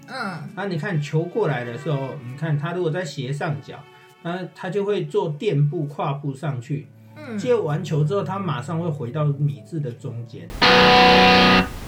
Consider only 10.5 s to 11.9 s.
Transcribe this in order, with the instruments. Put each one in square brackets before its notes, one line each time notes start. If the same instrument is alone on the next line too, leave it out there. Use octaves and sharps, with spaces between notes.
[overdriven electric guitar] F#2 B3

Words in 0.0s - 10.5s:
嗯，那你看球过来的时候，你看他如果在斜上角，那他就会做垫步跨步上去，嗯，接完球之后，他马上会回到米字的中间。